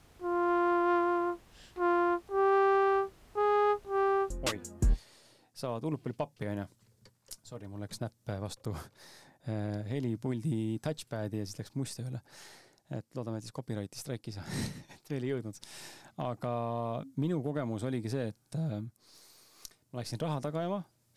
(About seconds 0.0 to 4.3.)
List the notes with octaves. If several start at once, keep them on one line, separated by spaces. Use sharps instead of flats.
F4
F4
G4
G#4
G4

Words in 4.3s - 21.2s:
oi, saavad hullult palju pappi, onju. Sorry, mul läks näpp vastu äh, helipuldi touchpad'i ja siis läks must üle et loodame, et siis copyrighti strike ei saa et veel ei jõudnud. aga minu kogemus oligi see, et äh, ma läksin raha taga ajama